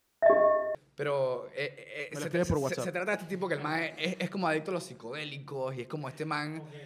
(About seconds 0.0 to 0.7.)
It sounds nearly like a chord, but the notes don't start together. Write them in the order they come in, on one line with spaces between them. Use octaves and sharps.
E5 D#5 G4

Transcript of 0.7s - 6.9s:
Pero eh, eh, se, se- WhatsApp. se trata de este tipo que el man es, es como adicto a los psicodélicos y es como este man